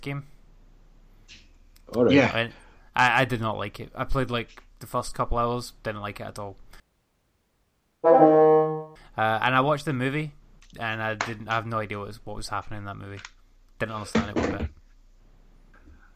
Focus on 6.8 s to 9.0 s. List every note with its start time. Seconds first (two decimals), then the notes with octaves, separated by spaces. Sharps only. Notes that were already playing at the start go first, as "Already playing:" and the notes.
8.04 E3
8.12 C4
8.19 D#3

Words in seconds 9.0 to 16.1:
Uh, and I watched the movie, and I didn't. I have no idea what was, what was happening in that movie. Didn't understand it one bit.